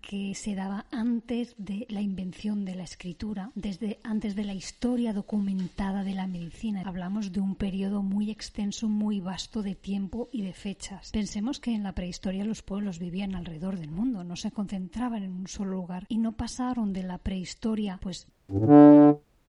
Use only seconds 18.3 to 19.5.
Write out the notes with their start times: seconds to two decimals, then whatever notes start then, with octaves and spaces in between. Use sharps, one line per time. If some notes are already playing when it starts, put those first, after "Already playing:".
18.52 G2
18.58 A2
18.65 D3